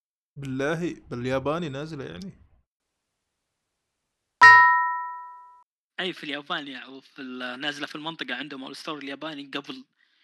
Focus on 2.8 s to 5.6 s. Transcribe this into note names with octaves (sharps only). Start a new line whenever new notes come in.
B5 E6 A#6